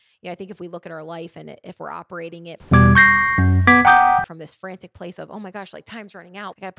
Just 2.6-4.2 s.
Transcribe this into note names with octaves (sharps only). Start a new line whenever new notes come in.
E2 B2 G3 D6 G#6
C#6 G6 A#6 C7
F#2
B3 D6 G#6 B6
F#5 G5 A#5 D6 D#6 G6